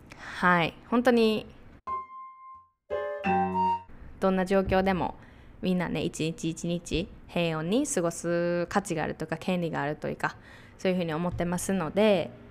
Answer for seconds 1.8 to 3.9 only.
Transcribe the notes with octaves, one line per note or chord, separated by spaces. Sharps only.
C6
G#4 C5 D5
F#2 G5 A6 E7
A#5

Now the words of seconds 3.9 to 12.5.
どんな状況でもみんなね一日一日平穏に過ごす価値があるとか権利があるというかそういうふうに思ってますので